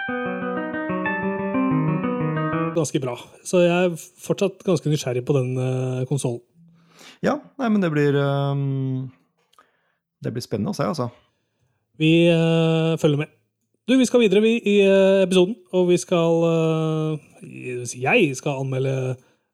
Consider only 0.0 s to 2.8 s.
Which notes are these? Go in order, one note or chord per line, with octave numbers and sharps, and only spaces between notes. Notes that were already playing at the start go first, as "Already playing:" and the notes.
Already playing: G5
B3
F#3
B3
D#4
D#4
F#3
G3 A5
G3
G3
C4
D#3
F#3
B3
D#3
D#4
E3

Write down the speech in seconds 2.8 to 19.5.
ganske bra. Så jeg er fortsatt ganske nysgjerrig på den uh, konsollen. Ja, nei, men det blir um, Det blir spennende å se, altså. Vi uh, følger med. Du, Vi skal videre vi, i eh, episoden, og vi skal eh, Jeg skal anmelde